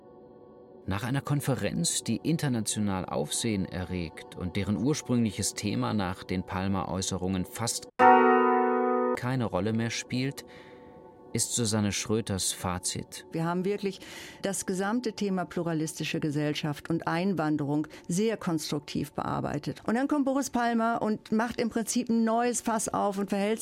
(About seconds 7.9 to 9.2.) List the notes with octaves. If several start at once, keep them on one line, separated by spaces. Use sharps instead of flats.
B3 F#4 A4 A#4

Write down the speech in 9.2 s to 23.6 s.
keine Rolle mehr spielt, ist Susanne Schröters Fazit. Wir haben wirklich das gesamte Thema pluralistische Gesellschaft und Einwanderung sehr konstruktiv bearbeitet. Und dann kommt Boris Palmer und macht im Prinzip ein neues Fass auf und verhält